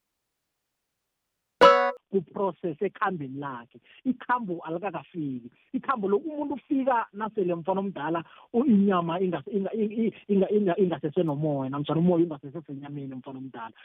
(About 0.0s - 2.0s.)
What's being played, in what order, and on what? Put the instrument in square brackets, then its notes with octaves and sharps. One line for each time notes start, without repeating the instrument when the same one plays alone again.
[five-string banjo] B3 C#5 F#5 [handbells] B4 B5 E6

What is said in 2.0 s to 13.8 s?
Kuprocess ekhambeni lakhe. Ikhambo alikakafiki. Ikhambo loku umuntu ufika nasele mfana omdala inyama ingasesenomoya namtshana umoya ungasesesenyameni mfana omdala.